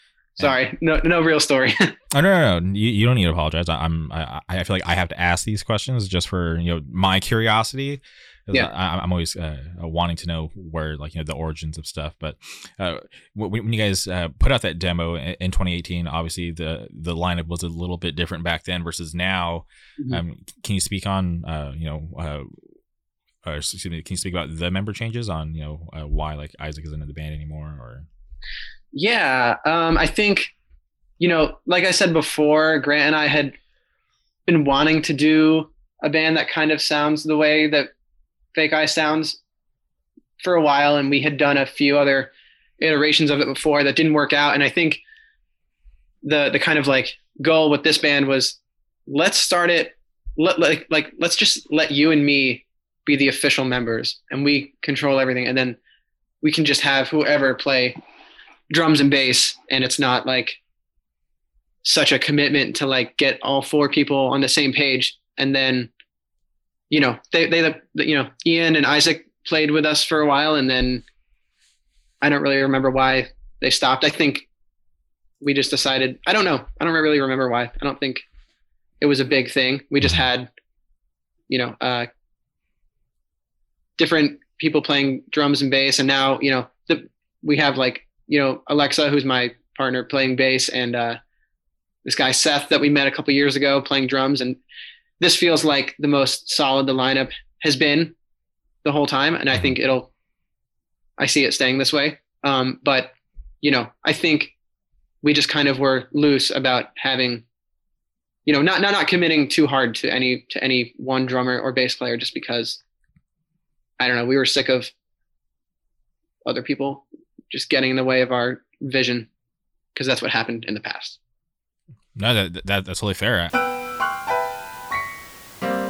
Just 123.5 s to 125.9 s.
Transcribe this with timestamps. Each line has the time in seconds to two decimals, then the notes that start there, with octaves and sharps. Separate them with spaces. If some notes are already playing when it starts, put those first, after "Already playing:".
123.53 B3 G5 E6 F#6 D7
124.00 G5 C6 C#6 F6 F#6
124.27 B4 E5 G5 A5
124.91 C#6 A#6 B6 C#7
125.62 G3 A#3 C4